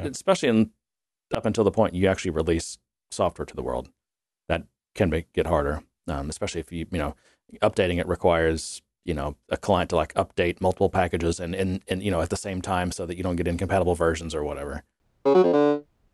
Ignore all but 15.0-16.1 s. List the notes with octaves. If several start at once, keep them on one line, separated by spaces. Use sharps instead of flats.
C#3
F#3
F2
D3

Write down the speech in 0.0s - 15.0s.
especially in up until the point you actually release software to the world. That can make get harder, um, especially if you you know updating it requires you know a client to like update multiple packages and, and and you know at the same time so that you don't get incompatible versions or whatever.